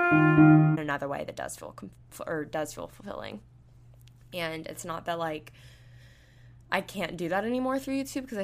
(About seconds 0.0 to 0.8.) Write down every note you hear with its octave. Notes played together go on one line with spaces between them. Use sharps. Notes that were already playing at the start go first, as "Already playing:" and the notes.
Already playing: F4
D#3
D#3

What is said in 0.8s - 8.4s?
another way that does feel or does feel fulfilling. And it's not that like I can't do that anymore through YouTube because I